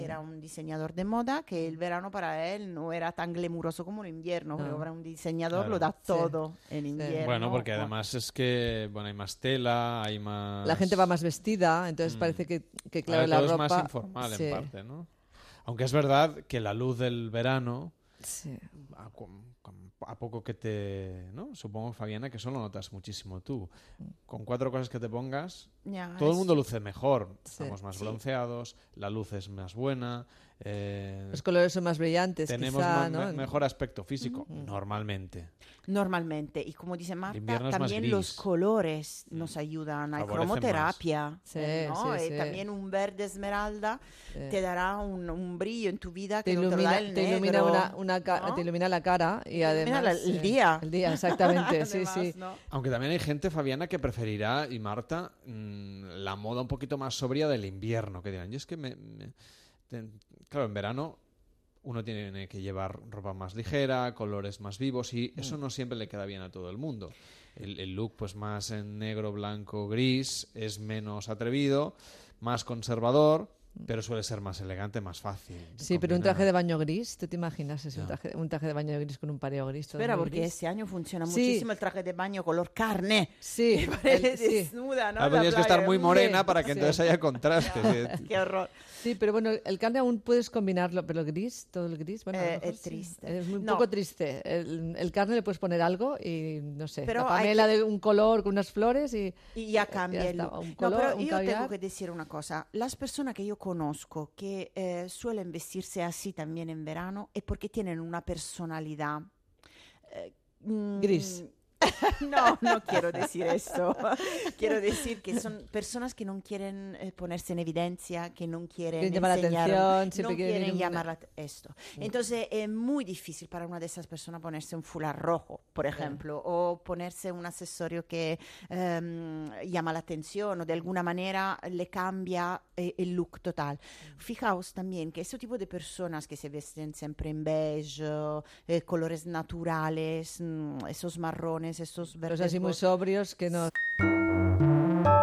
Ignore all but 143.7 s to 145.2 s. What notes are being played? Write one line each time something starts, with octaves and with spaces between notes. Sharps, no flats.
A#6
G2 E4 F6 C#7
F#2
D3 E4
F3
G2 D5 A5 E6